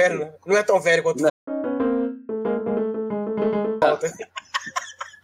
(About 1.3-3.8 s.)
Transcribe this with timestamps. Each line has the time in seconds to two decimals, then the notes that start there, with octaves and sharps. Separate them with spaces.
1.47 C#4 D#4
1.64 B3 C#4
1.80 A#3 C4
2.29 A3
2.45 G#3 A#3
2.56 A3
2.66 G#3 A#3
2.77 A3
2.94 A3
3.10 G#3
3.27 A3
3.37 G#3
3.42 A3
3.53 G#3
3.64 A3